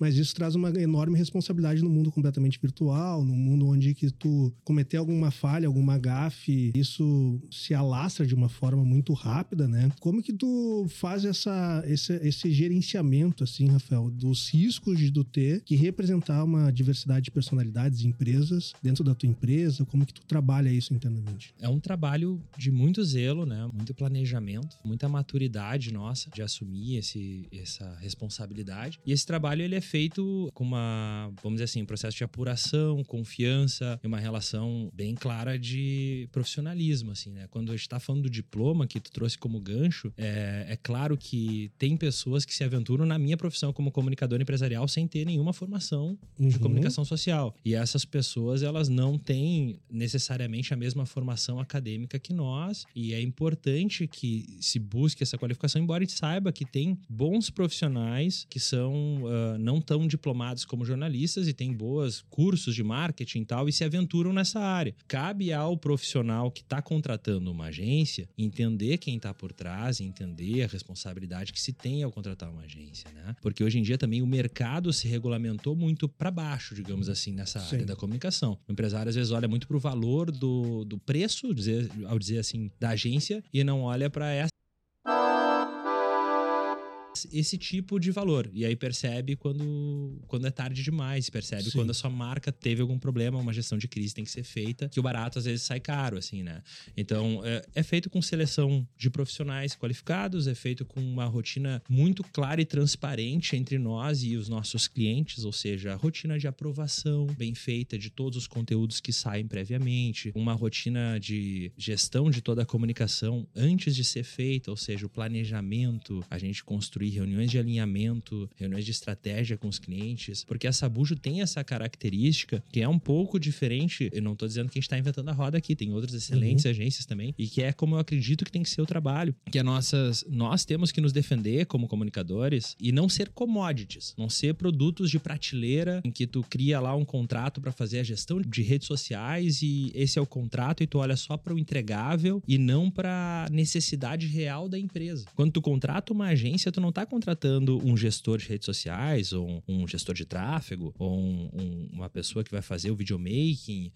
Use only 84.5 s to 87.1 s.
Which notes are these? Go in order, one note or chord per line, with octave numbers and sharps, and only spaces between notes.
A#3 B3 D4 E4 E6 G6
D4 E4 G4 B4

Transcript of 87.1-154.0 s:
esse tipo de valor. E aí percebe quando, quando é tarde demais, percebe Sim. quando a sua marca teve algum problema, uma gestão de crise tem que ser feita, que o barato às vezes sai caro, assim, né? Então, é, é feito com seleção de profissionais qualificados, é feito com uma rotina muito clara e transparente entre nós e os nossos clientes, ou seja, a rotina de aprovação bem feita de todos os conteúdos que saem previamente, uma rotina de gestão de toda a comunicação antes de ser feita, ou seja, o planejamento, a gente construir reuniões de alinhamento, reuniões de estratégia com os clientes, porque a Sabujo tem essa característica que é um pouco diferente. Eu não estou dizendo que a gente está inventando a roda aqui, tem outras excelentes uhum. agências também, e que é como eu acredito que tem que ser o trabalho, que é nossas, nós temos que nos defender como comunicadores e não ser commodities, não ser produtos de prateleira em que tu cria lá um contrato para fazer a gestão de redes sociais e esse é o contrato e tu olha só para o entregável e não para necessidade real da empresa. Quando tu contrata uma agência, tu não está contratando um gestor de redes sociais ou um, um gestor de tráfego ou um, um, uma pessoa que vai fazer o videomaking.